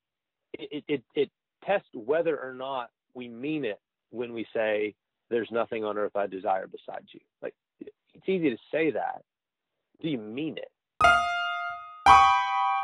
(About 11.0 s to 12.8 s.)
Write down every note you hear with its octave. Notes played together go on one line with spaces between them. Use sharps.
F5 D#6
G5 B5 C#6 D#6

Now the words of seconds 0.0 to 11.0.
It it it tests whether or not we mean it when we say there's nothing on earth I desire besides you. Like it's easy to say that. Do you mean it?